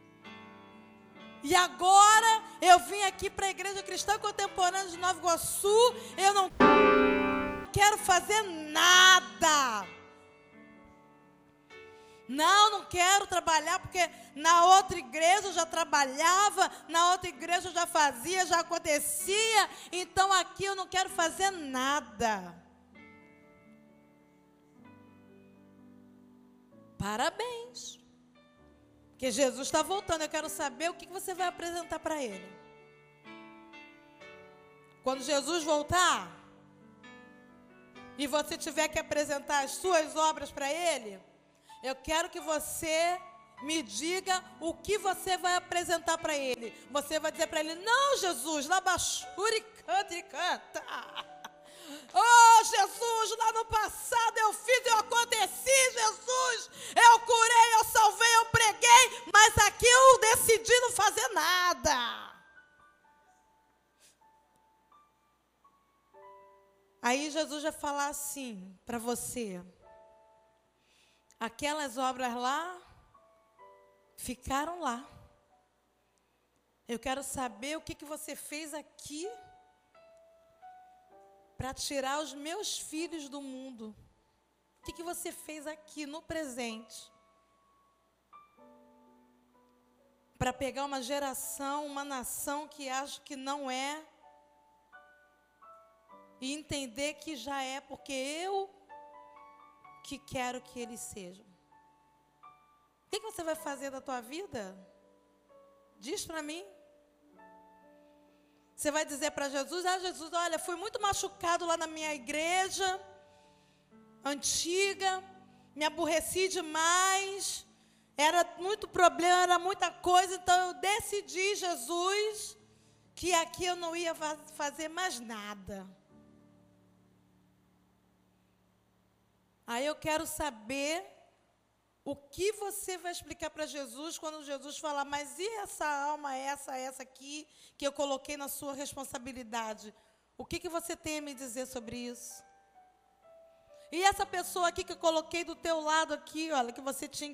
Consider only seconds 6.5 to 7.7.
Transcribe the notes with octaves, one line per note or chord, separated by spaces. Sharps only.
G3 C4 D4 G#4